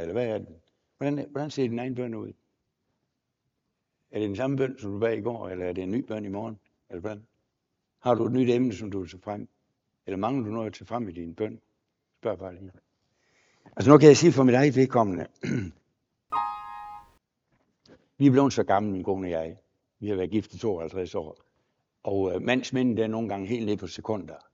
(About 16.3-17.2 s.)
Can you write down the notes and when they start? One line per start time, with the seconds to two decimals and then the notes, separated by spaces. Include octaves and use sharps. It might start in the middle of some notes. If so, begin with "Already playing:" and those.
16.32 G#5 A#5 C6 D#6